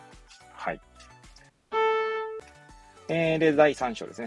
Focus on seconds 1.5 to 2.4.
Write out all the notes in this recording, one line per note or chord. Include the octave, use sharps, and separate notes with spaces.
A4